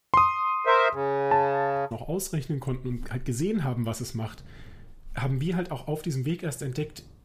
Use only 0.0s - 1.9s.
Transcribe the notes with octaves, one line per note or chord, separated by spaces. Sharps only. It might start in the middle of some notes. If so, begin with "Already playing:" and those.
C6 D#6
A#4 C5 E5
C#3
A5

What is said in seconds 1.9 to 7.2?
auch ausrechnen konnten und halt gesehen haben, was es macht, haben wir halt auch auf diesem Weg erst entdeckt,